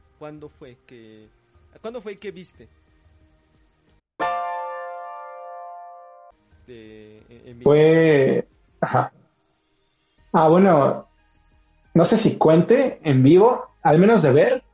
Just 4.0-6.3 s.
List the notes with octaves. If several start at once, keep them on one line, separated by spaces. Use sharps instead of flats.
C5 D5 F5 A5